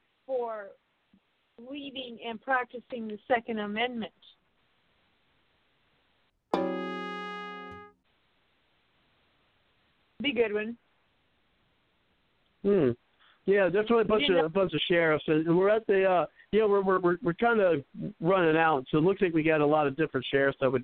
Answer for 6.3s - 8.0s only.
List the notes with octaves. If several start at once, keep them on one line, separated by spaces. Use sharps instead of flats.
F#3 G3 C4 E4 G#4 C#5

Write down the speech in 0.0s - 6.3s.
for leading and practicing the Second Amendment?